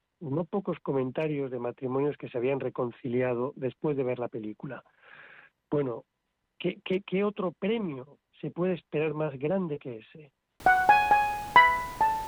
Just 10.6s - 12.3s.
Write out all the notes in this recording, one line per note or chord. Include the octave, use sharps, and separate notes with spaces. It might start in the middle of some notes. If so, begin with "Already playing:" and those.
F#5
G#5
G#5
B5
A5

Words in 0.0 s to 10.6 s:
no pocos comentarios de matrimonios que se habían reconciliado después de ver la película. Bueno, ¿qué, qué, otro premio se puede esperar más grande que ese?